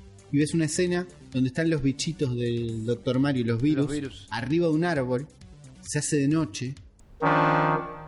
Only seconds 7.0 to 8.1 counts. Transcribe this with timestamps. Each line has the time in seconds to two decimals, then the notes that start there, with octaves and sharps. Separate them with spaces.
7.21 D#3 F3 C#4 D4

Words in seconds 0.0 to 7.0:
y ves una escena donde están los bichitos del Doctor Mario, los virus, Los virus. arriba de un árbol, se hace de noche,